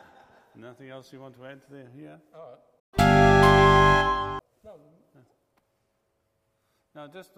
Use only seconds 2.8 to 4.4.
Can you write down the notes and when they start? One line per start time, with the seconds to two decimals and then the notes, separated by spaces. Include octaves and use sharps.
2.99 G1 D4 G4 E5 F5 G#5
3.43 C6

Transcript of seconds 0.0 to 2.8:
Nothing else you want to add to there Yeah? Uh,